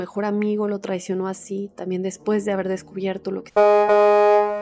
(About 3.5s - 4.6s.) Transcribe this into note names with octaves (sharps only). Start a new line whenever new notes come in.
G#3
G#3